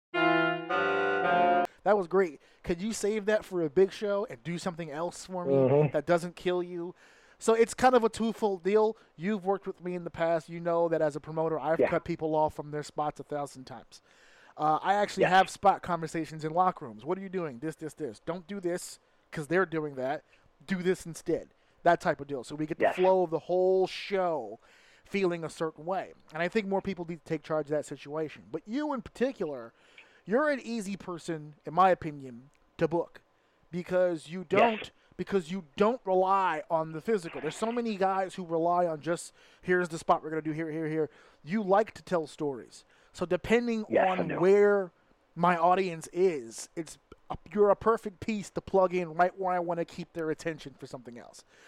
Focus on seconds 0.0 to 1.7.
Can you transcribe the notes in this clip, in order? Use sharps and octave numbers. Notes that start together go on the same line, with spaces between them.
E3 F4
G2 F3 B4 C#5 F#5
D2 C#3 F3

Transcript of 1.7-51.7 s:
that was great. Could you save that for a big show and do something else for me mm-hmm. that doesn't kill you? So it's kind of a twofold deal. You've worked with me in the past. You know that as a promoter, I've Yeah. cut people off from their spots a thousand times. Uh, I actually Yes. have spot conversations in locker rooms. What are you doing? This, this, this. Don't do this because they're doing that. Do this instead. That type of deal. So we get the Yes. flow of the whole show feeling a certain way. And I think more people need to take charge of that situation. But you in particular, you're an easy person, in my opinion, to book because you don't because you don't rely on the physical. There's so many guys who rely on just here's the spot we're gonna do here, here, here. You like to tell stories. So depending Yes, on where my audience is, it's a, you're a perfect piece to plug in right where I want to keep their attention for something else.